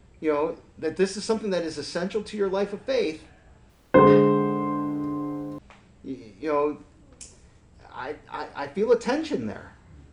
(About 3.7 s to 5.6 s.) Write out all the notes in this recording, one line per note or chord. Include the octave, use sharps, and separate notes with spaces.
D3 G#3 C5